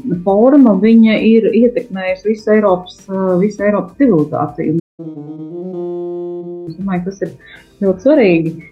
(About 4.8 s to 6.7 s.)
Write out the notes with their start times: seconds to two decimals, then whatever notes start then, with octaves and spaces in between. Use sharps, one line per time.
4.99 E3
5.04 D#3
5.16 D3
5.28 D#3
5.38 D#3
5.50 F3
5.62 F#3
5.73 F3
6.43 F3